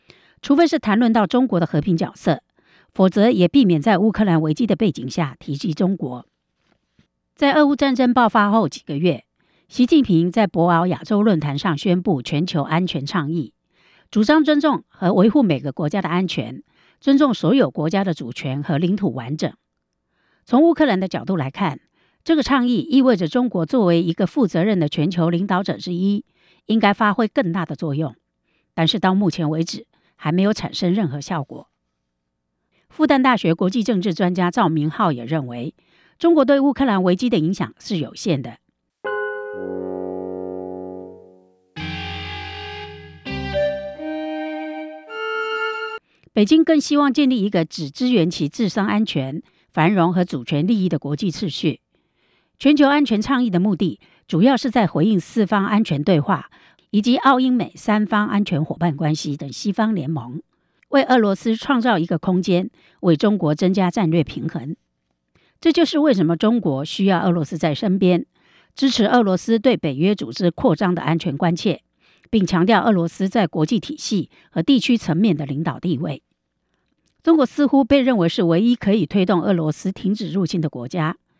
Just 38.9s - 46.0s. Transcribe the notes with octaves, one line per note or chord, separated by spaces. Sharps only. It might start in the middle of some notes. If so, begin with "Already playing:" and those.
G#4 C5 F#6
F#2
F2 D#3 G#4 G5
C#2 G3 C4 G4
D5 G5
D#4 G5
A4 F6